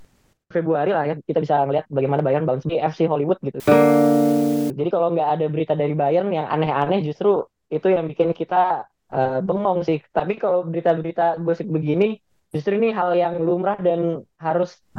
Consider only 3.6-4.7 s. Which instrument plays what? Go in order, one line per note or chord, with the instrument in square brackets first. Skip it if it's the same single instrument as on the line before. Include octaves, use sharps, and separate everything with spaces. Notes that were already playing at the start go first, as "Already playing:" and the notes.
[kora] D3 A#3